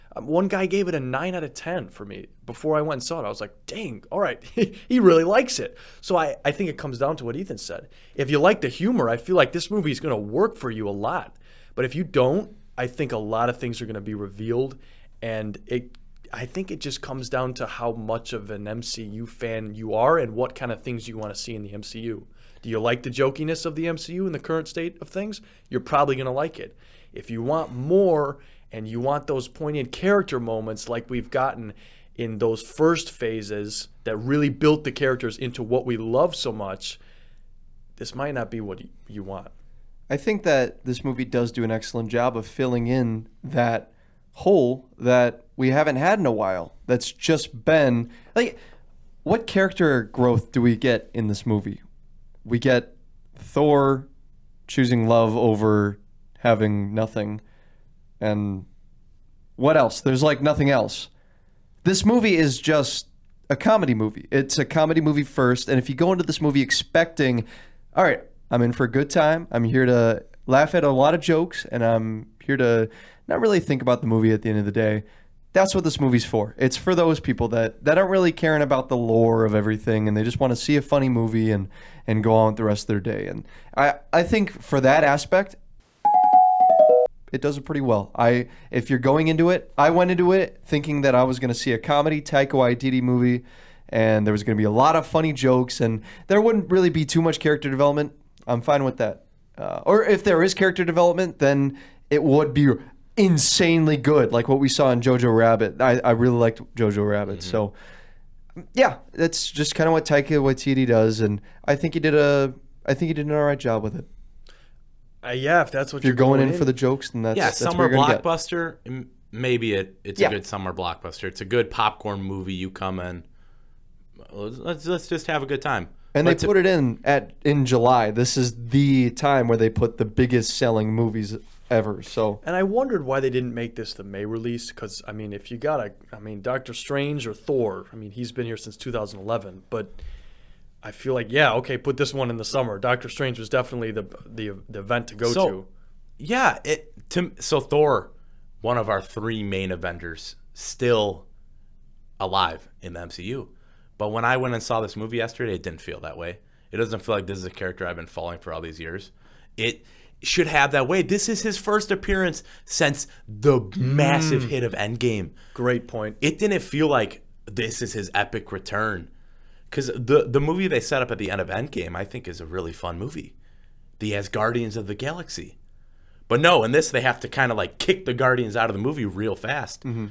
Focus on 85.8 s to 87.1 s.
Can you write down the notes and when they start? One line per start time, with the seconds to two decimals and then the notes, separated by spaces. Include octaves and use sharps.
86.05 G#5
86.14 F#5
86.24 G#5
86.33 F#5
86.60 F#5
86.70 E5
86.79 D#5
86.89 B4